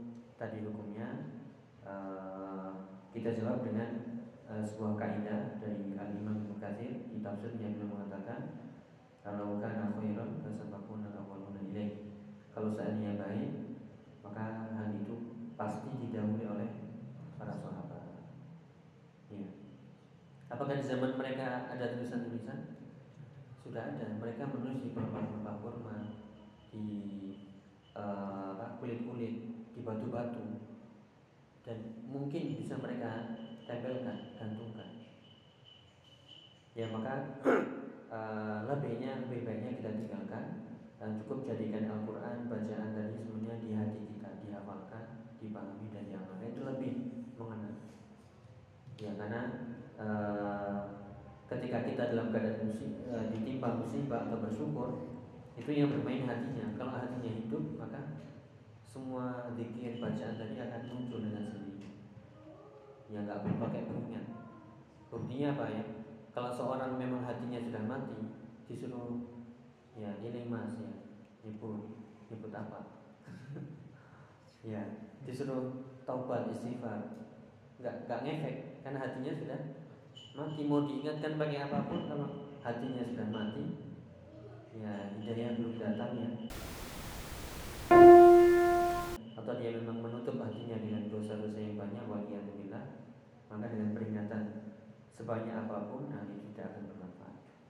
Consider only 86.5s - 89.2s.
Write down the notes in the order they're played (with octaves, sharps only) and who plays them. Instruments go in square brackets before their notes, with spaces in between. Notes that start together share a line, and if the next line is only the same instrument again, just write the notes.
[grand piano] F4